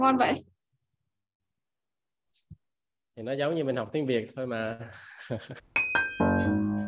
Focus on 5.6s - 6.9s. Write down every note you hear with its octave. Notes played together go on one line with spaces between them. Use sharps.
D#7
G6
F#1
G#1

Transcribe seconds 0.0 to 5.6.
ngon vậy thì nó giống như mình học tiếng Việt thôi mà.